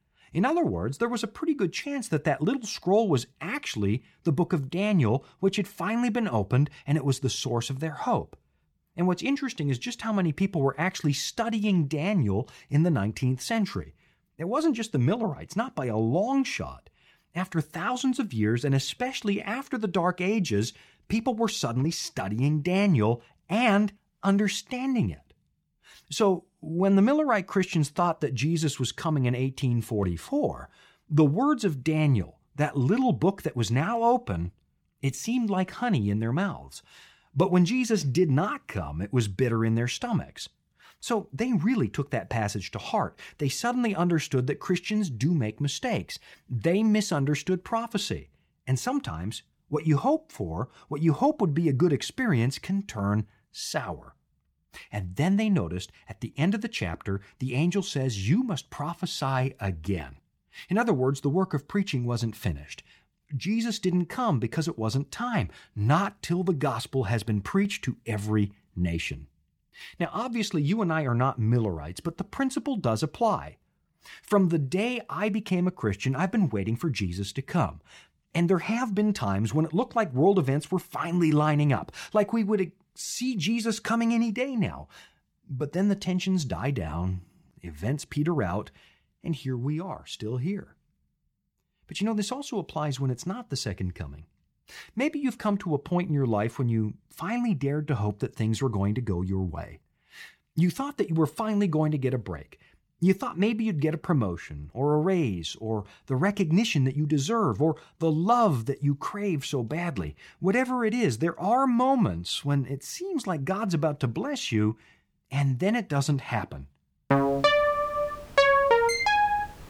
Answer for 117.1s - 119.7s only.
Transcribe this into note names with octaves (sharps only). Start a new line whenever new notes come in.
C#3
D5
C#5
A#4
C7
G#5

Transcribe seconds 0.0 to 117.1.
In other words, there was a pretty good chance that that little scroll was actually the book of Daniel, which had finally been opened, and it was the source of their hope. And what's interesting is just how many people were actually studying Daniel in the 19th century. It wasn't just the Millerites, not by a long shot. After thousands of years, and especially after the Dark Ages, people were suddenly studying Daniel and understanding it. So, when the Millerite Christians thought that Jesus was coming in 1844, the words of Daniel, that little book that was now open, it seemed like honey in their mouths. But when Jesus did not come, it was bitter in their stomachs. So they really took that passage to heart. They suddenly understood that Christians do make mistakes. They misunderstood prophecy. And sometimes what you hope for, what you hope would be a good experience, can turn sour. And then they noticed at the end of the chapter, the angel says, You must prophesy again. In other words, the work of preaching wasn't finished. Jesus didn't come because it wasn't time, not till the gospel has been preached to every nation. Now, obviously, you and I are not Millerites, but the principle does apply. From the day I became a Christian, I've been waiting for Jesus to come. And there have been times when it looked like world events were finally lining up, like we would see Jesus coming any day now. But then the tensions die down, events peter out, and here we are, still here. But you know, this also applies when it's not the second coming. Maybe you've come to a point in your life when you finally dared to hope that things were going to go your way. You thought that you were finally going to get a break. You thought maybe you'd get a promotion or a raise or the recognition that you deserve or the love that you crave so badly. Whatever it is, there are moments when it seems like God's about to bless you and then it doesn't happen.